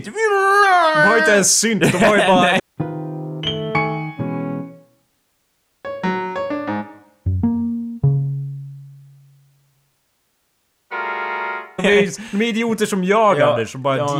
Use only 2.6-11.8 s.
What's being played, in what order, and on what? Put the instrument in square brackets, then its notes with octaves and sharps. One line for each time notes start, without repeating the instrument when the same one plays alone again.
[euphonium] C3 [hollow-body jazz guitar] D#3 F4 B4
[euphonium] A3 [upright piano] F#7 G7
[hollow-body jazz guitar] D#3 [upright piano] G#5 C#6 C#7
[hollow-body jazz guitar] B2 E3 G#3 [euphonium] C#4
[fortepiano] C#5
F#3
C#5
D4
G#2
[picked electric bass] F#2
A#3
C#3
[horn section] G3 A3 F4 F#4 G#4 A#4